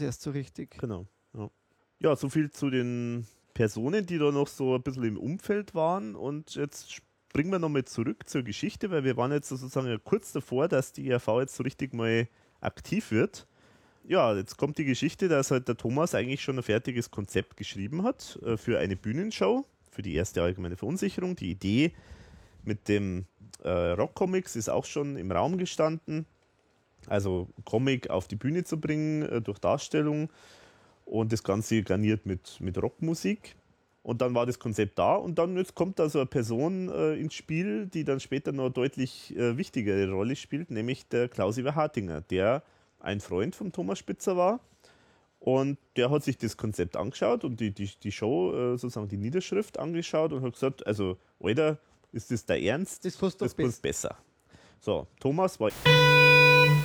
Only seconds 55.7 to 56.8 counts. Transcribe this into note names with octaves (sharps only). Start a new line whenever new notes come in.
D3 B4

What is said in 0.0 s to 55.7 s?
erst so richtig. Genau. Ja. ja, so viel zu den Personen, die da noch so ein bisschen im Umfeld waren. Und jetzt springen wir nochmal zurück zur Geschichte, weil wir waren jetzt sozusagen kurz davor, dass die ERV jetzt so richtig mal aktiv wird. Ja, jetzt kommt die Geschichte, dass halt der Thomas eigentlich schon ein fertiges Konzept geschrieben hat äh, für eine Bühnenshow, für die erste allgemeine Verunsicherung. Die Idee mit dem äh, Rockcomics ist auch schon im Raum gestanden. Also Comic auf die Bühne zu bringen äh, durch Darstellung und das Ganze garniert mit, mit Rockmusik. Und dann war das Konzept da und dann jetzt kommt da so eine Person äh, ins Spiel, die dann später noch deutlich äh, wichtigere Rolle spielt, nämlich der Klaus-Iwer Hartinger, der ein Freund von Thomas Spitzer war. Und der hat sich das Konzept angeschaut und die, die, die Show, äh, sozusagen die Niederschrift angeschaut und hat gesagt, also, Alter, ist das der Ernst? Das passt doch das besser. So, Thomas war